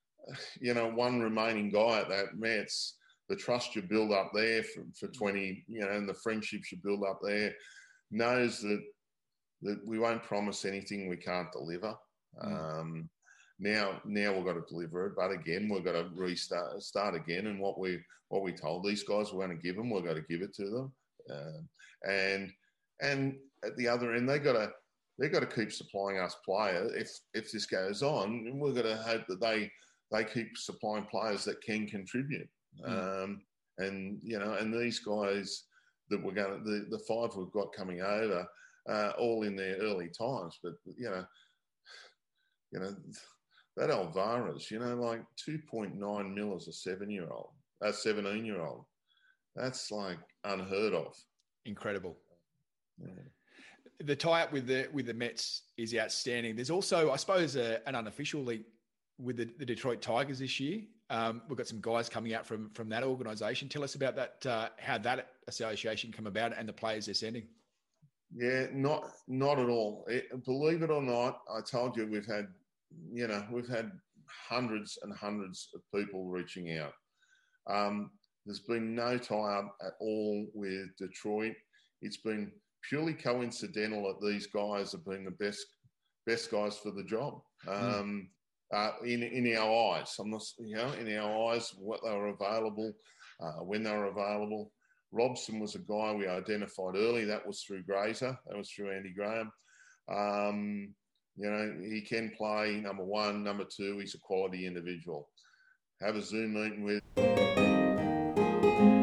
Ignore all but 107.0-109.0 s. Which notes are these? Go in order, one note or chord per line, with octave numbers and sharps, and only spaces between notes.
A#2 G3 A#3 C5
C#5
F2 C3 D#3 G3 C4 D#5
F2 D#3 A#3
G#2 F3 A#3 G#4
G#4
A#2 G#3 C4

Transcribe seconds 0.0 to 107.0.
you know, one remaining guy at that Mets, the trust you build up there for, for 20, you know, and the friendships you build up there, knows that that we won't promise anything we can't deliver. Mm. Um, now, now we've got to deliver it, but again, we've got to restart, start again. And what we what we told these guys we're going to give them, we've got to give it to them. Uh, and and at the other end, they got to they've got to keep supplying us players. If if this goes on, we're going to hope that they they keep supplying players that can contribute. Mm. Um, and you know, and these guys that we're going, to, the the five we've got coming over, uh, all in their early times. But you know, you know, that Alvarez, you know, like two point nine mil as a seven year old, a seventeen year old. That's like unheard of. Incredible. Yeah. The tie up with the with the Mets is outstanding. There's also, I suppose, a, an unofficial link with the, the Detroit Tigers this year. Um, we've got some guys coming out from from that organisation. Tell us about that, uh, how that association come about, and the players they're sending. Yeah, not not at all. It, believe it or not, I told you we've had, you know, we've had hundreds and hundreds of people reaching out. Um, there's been no tie-up at all with Detroit. It's been purely coincidental that these guys have been the best best guys for the job. Hmm. Um, uh, in, in our eyes. I'm not, you know, in our eyes, what they were available, uh, when they were available. Robson was a guy we identified early. That was through Grazer. That was through Andy Graham. Um, you know, he can play number one, number two. He's a quality individual. Have a Zoom meeting with